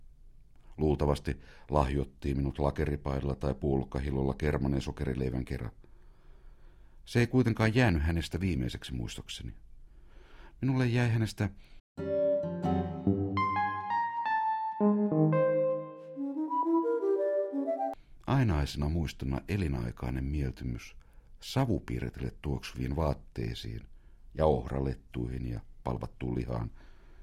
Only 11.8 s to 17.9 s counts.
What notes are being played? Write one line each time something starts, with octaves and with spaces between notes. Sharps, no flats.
G3 C#4
F3
F2 F#3 G3 C4 G#4 F#5
G2
C6
G#5
A#5
A5
G#3
D#3
C5
C#4
D#4
B5
E4
A#4
G4
D5
C#4
E5
G5